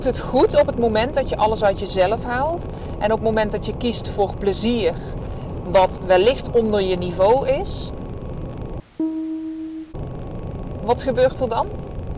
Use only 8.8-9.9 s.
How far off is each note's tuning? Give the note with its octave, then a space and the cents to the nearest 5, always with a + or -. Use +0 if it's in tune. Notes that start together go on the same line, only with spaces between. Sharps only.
D#4 +40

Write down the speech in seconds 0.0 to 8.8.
het goed op het moment dat je alles uit jezelf haalt. En op het moment dat je kiest voor plezier, wat wellicht onder je niveau is.